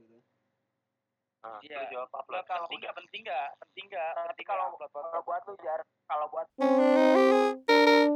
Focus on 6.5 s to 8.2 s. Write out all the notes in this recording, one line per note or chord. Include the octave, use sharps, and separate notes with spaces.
C4 C#4
D4
D#4
G4
G#4
D4 A#4
A#4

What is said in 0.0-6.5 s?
gitu nah, Iya. lu jawab upload. Nggak, penting nggak? penting nggak? Penting nggak? Tapi penting kalau nggak upload? kalau foto. buat lu jar. Kalau buat